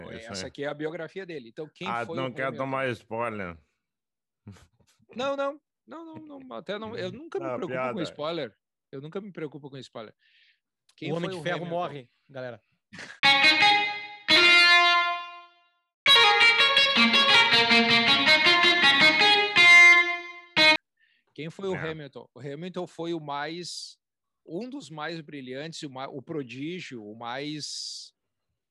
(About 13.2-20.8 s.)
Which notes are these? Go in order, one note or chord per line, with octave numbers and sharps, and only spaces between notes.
C#4
D#4
G#4
D#4
F4
C#5
A#4
G#4
A#4
C#5
C#5
A#3
C#5
G#4
A#4
A#3
A#3
A#3
C#4
D#4
F4
F4
C#4
D#4
G#4
F4
D#4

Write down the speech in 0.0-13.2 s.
é, isso essa aí. aqui é a biografia dele. Então, quem ah, foi não o quero Hamilton? tomar spoiler. Não, não, não, não, não, até não. Eu nunca me Ah, preocupo piada. com spoiler. Eu nunca me preocupo com spoiler. Quem o Homem foi de Ferro Hamilton? morre, galera.